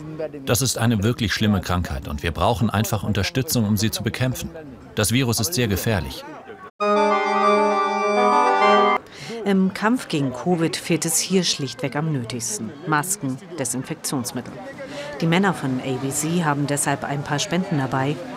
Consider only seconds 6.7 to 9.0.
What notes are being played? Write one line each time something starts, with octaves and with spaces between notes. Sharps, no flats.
G#3 D#6
D4 D6
G4 C6
G#3 D6
D#6
G#3 D6
D4
G4
G#3
G#3
B3
D4
G4
G#3 C6
B3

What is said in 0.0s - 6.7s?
Das ist eine wirklich schlimme Krankheit und wir brauchen einfach Unterstützung, um sie zu bekämpfen. Das Virus ist sehr gefährlich.